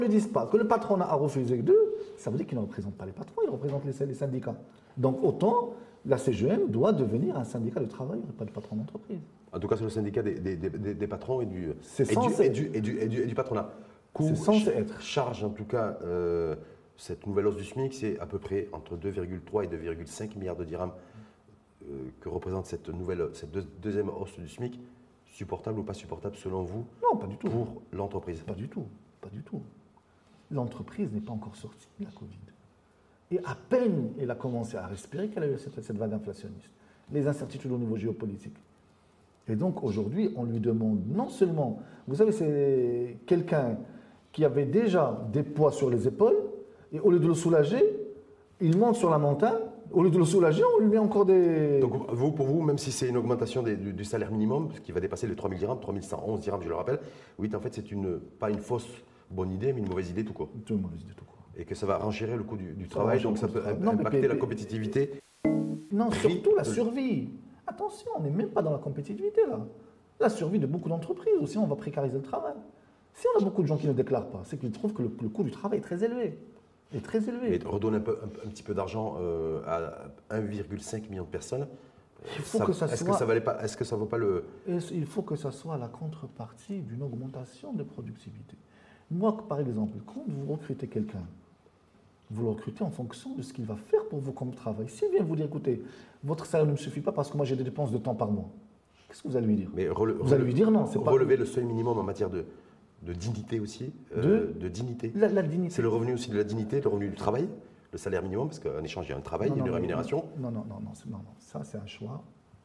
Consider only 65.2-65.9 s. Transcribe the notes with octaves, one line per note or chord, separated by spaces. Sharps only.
D#3 A3 C#4 D#4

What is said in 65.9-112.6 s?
Non, surtout la survie. Attention, on n'est même pas dans la compétitivité là. La survie de beaucoup d'entreprises aussi, on va précariser le travail. Si on a beaucoup de gens qui ne déclarent pas, c'est qu'ils trouvent que le coût du travail est très élevé est très élevé. Et redonner un, peu, un, petit peu d'argent euh, à 1,5 million de personnes. Il faut que ça est-ce que ça valait pas Est-ce que ça vaut pas le Il faut que ça soit la contrepartie d'une augmentation de productivité. Moi, par exemple, quand vous recrutez quelqu'un vous le recrutez en fonction de ce qu'il va faire pour vous comme travail. S'il vient vous dire, écoutez, votre salaire ne me suffit pas parce que moi j'ai des dépenses de temps par mois, qu'est-ce que vous allez lui dire? Mais Vous allez lui dire non, c'est pas. Relever le seuil minimum en matière de, de dignité aussi. euh, de, dignité. La, la dignité. C'est le revenu aussi de la dignité, le revenu du travail, le salaire minimum, parce qu'en échange, il y a un travail, Non, il y a une non, rémunération. Non, non, non, non, c'est- non, non. ça c'est un choix